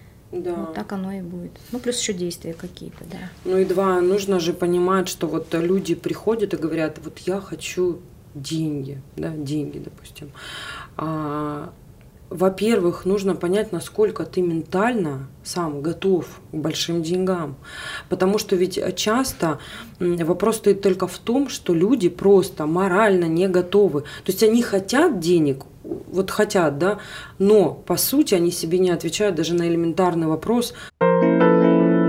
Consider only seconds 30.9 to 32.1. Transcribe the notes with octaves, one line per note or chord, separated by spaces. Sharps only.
F3 A#4 C5
A#3 C#4 E4
F3 A4 B4
A#3 C#4 E4
F3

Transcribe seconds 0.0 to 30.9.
Да. Вот так оно и будет. Ну, плюс еще действия какие-то, да. Ну и два, нужно же понимать, что вот люди приходят и говорят, вот я хочу деньги, да, деньги, допустим. А, во-первых, нужно понять, насколько ты ментально сам готов к большим деньгам. Потому что ведь часто вопрос стоит только в том, что люди просто морально не готовы. То есть они хотят денег, вот хотят, да, но по сути они себе не отвечают даже на элементарный вопрос,